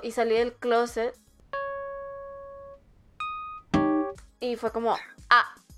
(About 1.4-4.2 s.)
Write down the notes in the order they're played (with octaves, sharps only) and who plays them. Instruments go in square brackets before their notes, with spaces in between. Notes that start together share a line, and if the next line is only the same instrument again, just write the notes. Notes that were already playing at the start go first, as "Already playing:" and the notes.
[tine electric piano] C#5
D#6
[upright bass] D#4 [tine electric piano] G4 C#5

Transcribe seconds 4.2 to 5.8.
y fue como, ah.